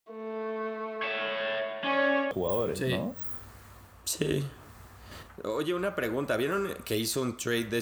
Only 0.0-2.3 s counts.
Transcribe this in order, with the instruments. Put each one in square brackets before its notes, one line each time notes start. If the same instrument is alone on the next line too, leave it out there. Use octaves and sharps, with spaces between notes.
[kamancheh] A3
[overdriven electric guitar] C#5 E5
[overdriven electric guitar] C#4 [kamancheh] C#5 D5